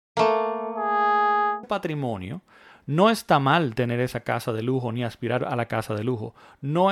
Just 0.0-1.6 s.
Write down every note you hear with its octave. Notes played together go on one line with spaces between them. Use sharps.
A3 A#3
G#4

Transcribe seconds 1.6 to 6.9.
patrimonio no está mal tener esa casa de lujo ni aspirar a la casa de lujo. No